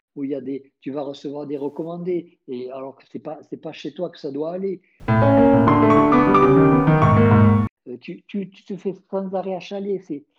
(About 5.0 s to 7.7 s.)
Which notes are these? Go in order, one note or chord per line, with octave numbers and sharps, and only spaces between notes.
A2
C#4
A#3
A2
D3 C6
A3
C#6
D3
B3 D6
G3
D6
C#3
D#3
B3
D#3
G#2 C#6
A#3
G#2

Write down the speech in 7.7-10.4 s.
Euh, tu, tu, tu, te fais sans arrêt achaler.